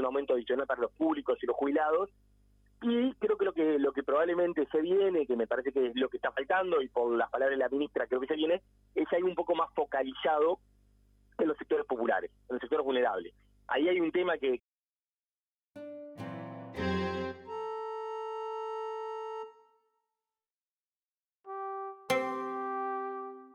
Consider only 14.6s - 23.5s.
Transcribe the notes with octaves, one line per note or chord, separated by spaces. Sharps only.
D4
A#2 E3 F#3 C4
F2 F#3 C4 D#4 G4 G#4 A#4 G#6
A4 A#5
G4
C4 G4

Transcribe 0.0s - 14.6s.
aumento adicional para los públicos y los jubilados, y creo que lo que que probablemente se viene, que me parece que es lo que está faltando, y por las palabras de la ministra creo que se viene, es algo un poco más focalizado en los sectores populares, en los sectores vulnerables. Ahí hay un tema que,